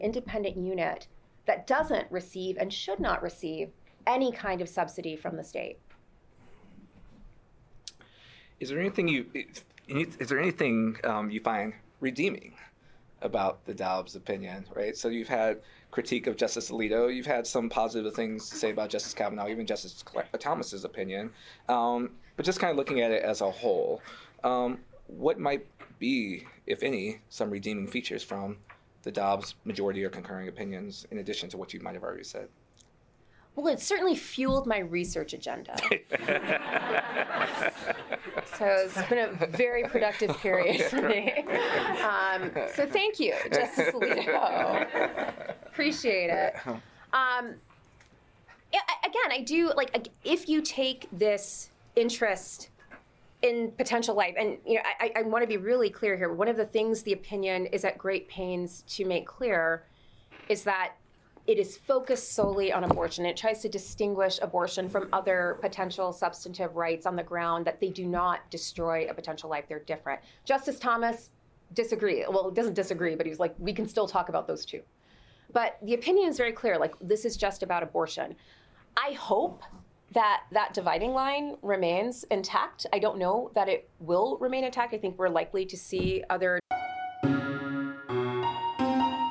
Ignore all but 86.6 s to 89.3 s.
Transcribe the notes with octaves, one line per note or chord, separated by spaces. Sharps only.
F#5
C#3
B2
A#5
C4
A#5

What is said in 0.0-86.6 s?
independent unit that doesn't receive and should not receive any kind of subsidy from the state. Is there anything you is there anything um, you find redeeming about the Dobbs opinion? Right. So you've had critique of Justice Alito. You've had some positive things to say about Justice Kavanaugh, even Justice Thomas's opinion. Um, but just kind of looking at it as a whole, um, what might be, if any, some redeeming features from the Dobbs majority or concurring opinions, in addition to what you might have already said? Well, it certainly fueled my research agenda. so it's been a very productive period for me. Um, so thank you, Justice Alito. Appreciate it. Um, again, I do like if you take this interest in potential life. And you know, I, I want to be really clear here. One of the things the opinion is at great pains to make clear is that it is focused solely on abortion. It tries to distinguish abortion from other potential substantive rights on the ground that they do not destroy a potential life. They're different. Justice Thomas disagree. Well, doesn't disagree, but he's like, we can still talk about those two. But the opinion is very clear. Like, this is just about abortion. I hope that that dividing line remains intact. I don't know that it will remain intact. I think we're likely to see other